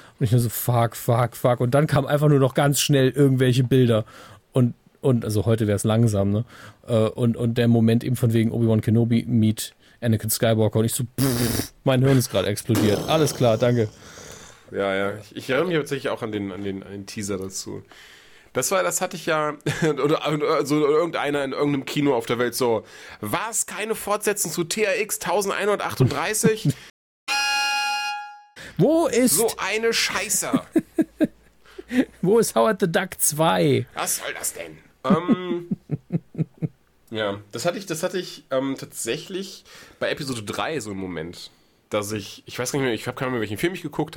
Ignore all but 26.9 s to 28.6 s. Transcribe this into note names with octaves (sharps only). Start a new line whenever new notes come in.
G#5 F6